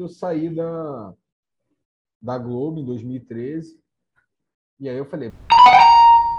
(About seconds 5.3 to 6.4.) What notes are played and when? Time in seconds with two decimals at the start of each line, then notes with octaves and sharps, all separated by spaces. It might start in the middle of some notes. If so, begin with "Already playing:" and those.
5.52 A#5
5.59 B5
5.66 F#5
5.73 G5
5.80 A#5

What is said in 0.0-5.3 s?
eu saí da, da Globo em 2013 e aí eu falei,